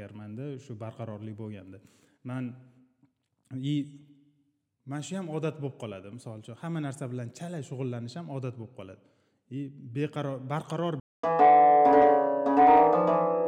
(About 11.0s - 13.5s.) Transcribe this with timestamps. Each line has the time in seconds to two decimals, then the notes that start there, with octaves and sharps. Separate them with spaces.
11.23 E3
11.39 D3
11.85 C#3
11.93 D3
12.02 C#3
12.46 C#3
12.57 D3
12.67 D#3
12.77 E3
12.93 F3
13.07 E3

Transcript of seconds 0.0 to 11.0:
Agar manda shu barqarorlik bo'lganda. Man и mana shu ham odat bo'lib qoladi. Misol uchun hamma narsa bilan chala shug'ullanish ham odat bo'lib qoladi. И beqaror barqaror